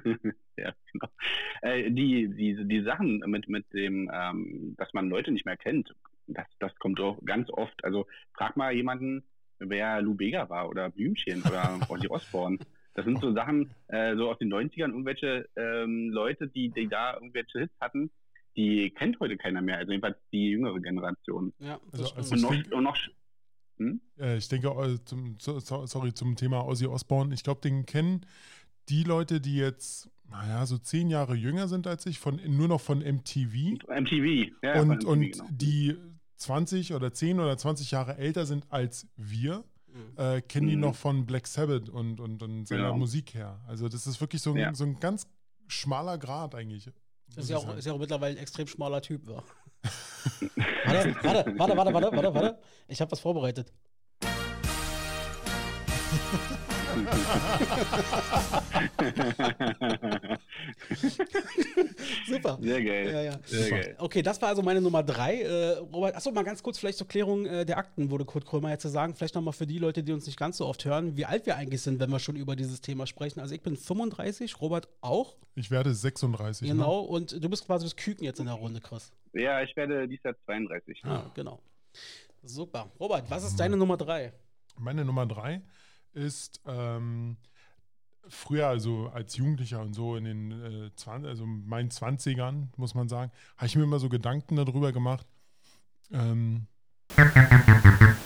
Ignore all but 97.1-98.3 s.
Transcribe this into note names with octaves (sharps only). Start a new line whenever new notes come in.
D3
C3
B2
A2
G2
A2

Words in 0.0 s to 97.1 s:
ja, genau. Äh, die, die, die Sachen mit, mit dem, ähm, dass man Leute nicht mehr kennt, das, das kommt auch ganz oft. Also frag mal jemanden, wer Lou Bega war oder Blümchen oder Ozzy Osbourne. Das sind so Sachen, äh, so aus den 90ern, irgendwelche ähm, Leute, die, die da irgendwelche Hits hatten, die kennt heute keiner mehr, also jedenfalls die jüngere Generation. Ja, das Also- also Und Ich noch, denk- und noch hm? Äh, ich denke, äh, zum, so, so- sorry, zum Thema Ozzy Osbourne, ich glaube, den kennen die Leute, die jetzt, naja, so zehn Jahre jünger sind als ich, von, nur noch von MTV. MTV. Ja, und MTV, und genau. die 20 oder 10 oder 20 Jahre älter sind als wir, Mhm. äh, kennen die Mhm. noch von Black Sabbath und, und, und seiner Genau. Musik her. Also das ist wirklich so ein, Ja. so ein ganz schmaler Grad eigentlich. Ist ja, auch, ist ja auch mittlerweile ein extrem schmaler Typ. Ja. warte, warte, warte, warte, warte, warte, warte. Ich habe was vorbereitet. Super. Sehr geil. Ja, ja. Sehr geil. Okay, das war also meine Nummer drei. Äh, Robert, achso, mal ganz kurz vielleicht zur Klärung äh, der Akten, würde Kurt Krömer jetzt sagen. Vielleicht nochmal für die Leute, die uns nicht ganz so oft hören, wie alt wir eigentlich sind, wenn wir schon über dieses Thema sprechen. Also ich bin 35, Robert auch. Ich werde 36. Genau. Und du bist quasi das Küken jetzt in der Runde, Chris. Ja, ich werde dies Jahr 32. Ah, genau. Super. Robert, was ist deine Nummer drei? Ne? Meine Nummer drei ist ähm, früher, also als Jugendlicher und so in den äh, 20, also meinen 20ern, muss man sagen, habe ich mir immer so Gedanken darüber gemacht, ähm,